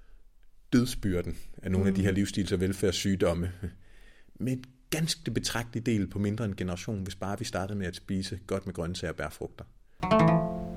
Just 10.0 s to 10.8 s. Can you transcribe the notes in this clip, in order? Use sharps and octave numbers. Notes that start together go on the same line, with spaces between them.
F#3
A3
E3
F3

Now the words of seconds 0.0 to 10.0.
dødsbyrden af nogle mm. af de her mm. livsstils- og velfærdssygdomme med et ganske betragtelig del på mindre end generation, hvis bare vi startede med at spise godt med grøntsager og bærfrugter.